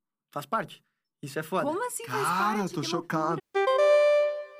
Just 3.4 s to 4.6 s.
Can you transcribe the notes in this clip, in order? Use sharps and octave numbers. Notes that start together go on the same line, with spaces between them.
G4
C5
D5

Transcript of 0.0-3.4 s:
faz parte. Isso é foda. Como assim faz Cara, parte? tô Que chocado.